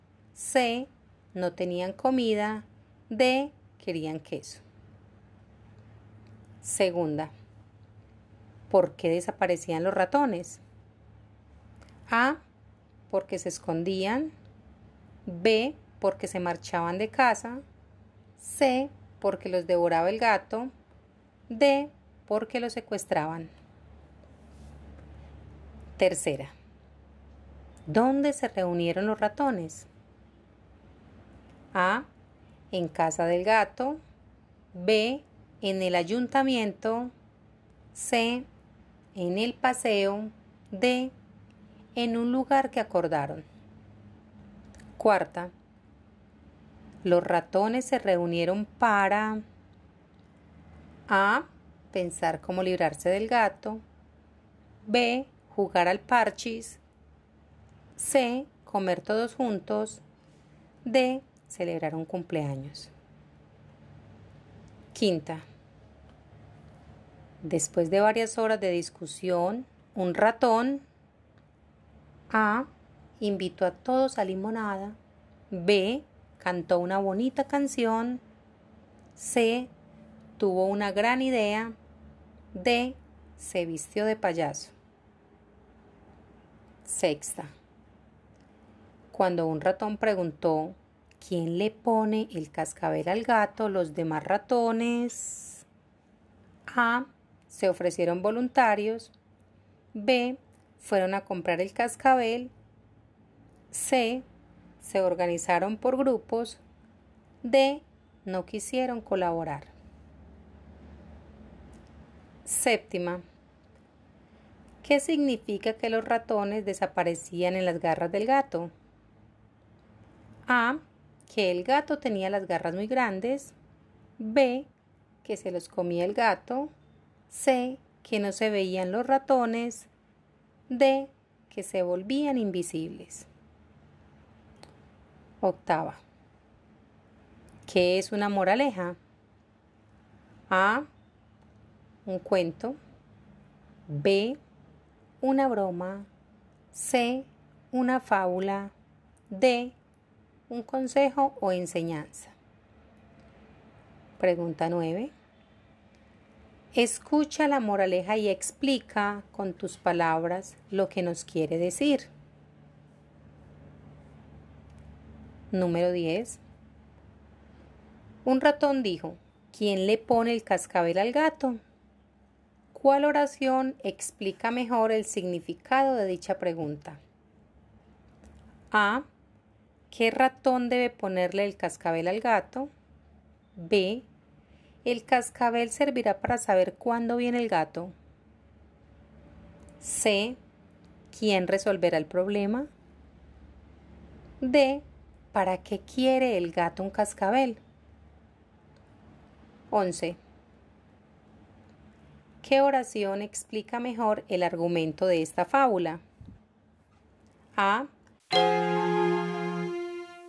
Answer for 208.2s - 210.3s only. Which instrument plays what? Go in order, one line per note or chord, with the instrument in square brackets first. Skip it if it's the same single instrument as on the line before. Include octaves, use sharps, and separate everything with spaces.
[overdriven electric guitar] F3 [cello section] F4 [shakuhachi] G#4 [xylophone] C5 F#5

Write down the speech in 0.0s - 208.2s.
C no tenían comida, D, querían queso. Segunda, ¿por qué desaparecían los ratones? A, porque se escondían, B, porque se marchaban de casa, C, porque los devoraba el gato, D, porque los secuestraban. Tercera, ¿dónde se reunieron los ratones? A. En casa del gato. B. En el ayuntamiento. C. En el paseo. D. En un lugar que acordaron. Cuarta. Los ratones se reunieron para A. Pensar cómo librarse del gato. B. Jugar al parchis. C. Comer todos juntos. D celebrar un cumpleaños. Quinta. Después de varias horas de discusión, un ratón A invitó a todos a limonada, B cantó una bonita canción, C tuvo una gran idea, D se vistió de payaso. Sexta. Cuando un ratón preguntó ¿Quién le pone el cascabel al gato? Los demás ratones. A. Se ofrecieron voluntarios. B. Fueron a comprar el cascabel. C. Se organizaron por grupos. D. No quisieron colaborar. Séptima. ¿Qué significa que los ratones desaparecían en las garras del gato? A que el gato tenía las garras muy grandes, B, que se los comía el gato, C, que no se veían los ratones, D, que se volvían invisibles. Octava. ¿Qué es una moraleja? A. Un cuento. B. Una broma. C. Una fábula. D un consejo o enseñanza. Pregunta 9. Escucha la moraleja y explica con tus palabras lo que nos quiere decir. Número 10. Un ratón dijo, ¿quién le pone el cascabel al gato? ¿Cuál oración explica mejor el significado de dicha pregunta? A. ¿Qué ratón debe ponerle el cascabel al gato? B. ¿El cascabel servirá para saber cuándo viene el gato? C. ¿Quién resolverá el problema? D. ¿Para qué quiere el gato un cascabel? 11. ¿Qué oración explica mejor el argumento de esta fábula? A.